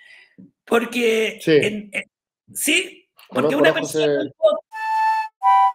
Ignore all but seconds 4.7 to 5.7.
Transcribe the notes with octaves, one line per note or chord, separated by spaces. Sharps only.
A5
G5 B5